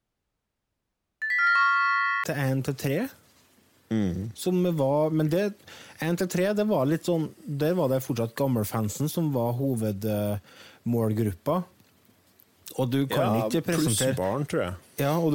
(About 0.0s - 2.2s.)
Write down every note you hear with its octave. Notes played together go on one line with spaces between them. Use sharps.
A6
B6
F6
A#6
C#6